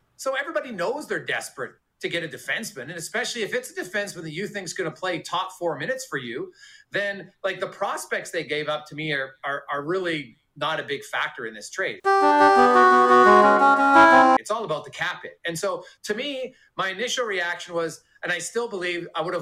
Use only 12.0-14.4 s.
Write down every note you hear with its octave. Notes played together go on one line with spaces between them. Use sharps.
G4
D4
G4
B3
F#4
B3
F#4
G#3
C#4
C#4
C#4
E4
C4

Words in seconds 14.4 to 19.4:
It's all about the cap it. And so to me, my initial reaction was, and I still believe I would have